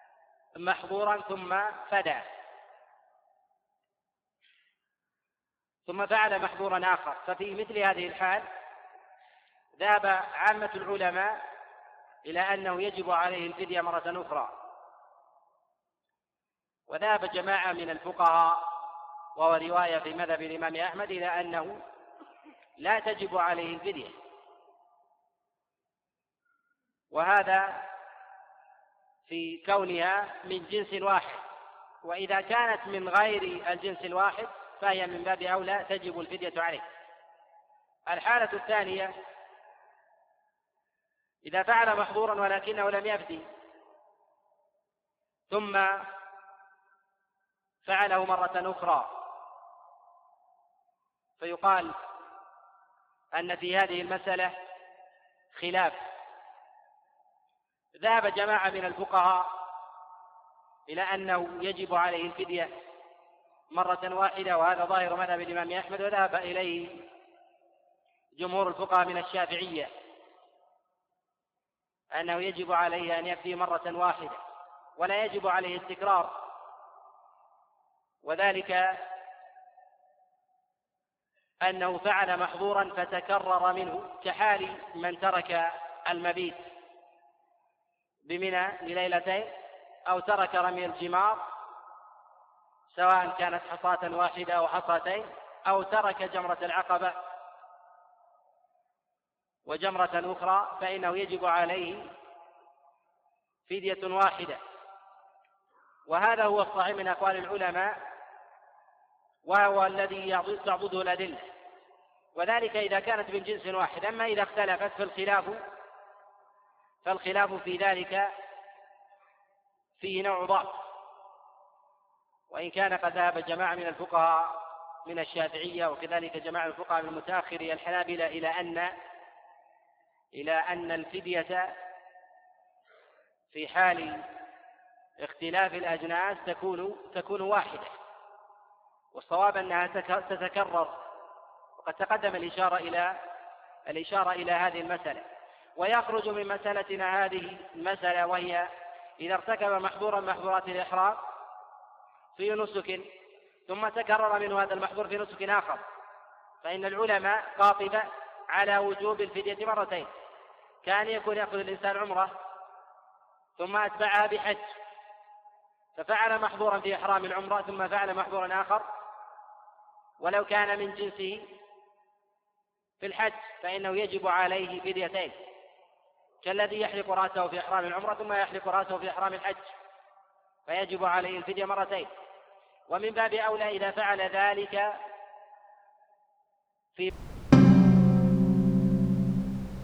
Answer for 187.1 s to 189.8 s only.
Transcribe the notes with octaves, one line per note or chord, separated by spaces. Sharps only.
C3 F#3 G3 C4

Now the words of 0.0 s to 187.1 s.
محظورا ثم فدى. ثم فعل محظورا آخر. ففي مثل هذه الحال ذهب عامة العلماء إلى أنه يجب عليه الفدية مرة أخرى. وذهب جماعة من الفقهاء وهو رواية في مذهب الإمام أحمد إلى أنه لا تجب عليه الفدية. وهذا في كونها من جنس واحد. وإذا كانت من غير الجنس الواحد فهي من باب أولى تجب الفدية عليه. الحالة الثانية إذا فعل محظورا ولكنه لم يفدي ثم فعله مرة أخرى فيقال أن في هذه المسألة خلاف. ذهب جماعة من الفقهاء إلى أنه يجب عليه الفدية مرة واحدة وهذا ظاهر مذهب الإمام أحمد وذهب إليه جمهور الفقهاء من الشافعية أنه يجب عليه أن يفدي مرة واحدة ولا يجب عليه التكرار وذلك أنه فعل محظورا فتكرر منه كحال من ترك المبيت. بمنى لليلتين أو ترك رمي الجمار سواء كانت حصاة واحدة أو حصاتين أو ترك جمرة العقبة وجمرة أخرى فإنه يجب عليه فدية واحدة. وهذا هو الصحيح من أقوال العلماء وهو الذي تعضده الأدلة. وذلك إذا كانت من جنس واحد. أما إذا اختلفت فالخلاف فالخلاف في ذلك فيه نوع ضعف. وإن كان قد ذهب جماعة من الفقهاء من الشافعية وكذلك جماعة الفقهاء من المتأخرين الحنابلة إلى أن إلى أن الفدية في حال اختلاف الأجناس تكون تكون واحدة. والصواب أنها تتكرر. وقد تقدم الإشارة إلى الإشارة إلى هذه المسألة. ويخرج من مسألتنا هذه المسألة وهي إذا ارتكب محظورا محظورات الإحرام في نسك ثم تكرر منه هذا المحظور في نسك آخر. فإن العلماء قاطبة على وجوب الفدية مرتين. كان يكون يأخذ الإنسان عمرة ثم أتبعها بحج. ففعل محظورا في إحرام العمرة ثم فعل محظورا آخر. ولو كان من جنسه في الحج فإنه يجب عليه فديتين. كالذي يحلق رأسه في إحرام العمرة ثم يحلق رأسه في إحرام الحج. فيجب عليه الفدية مرتين. ومن باب أولى إذا فعل ذلك في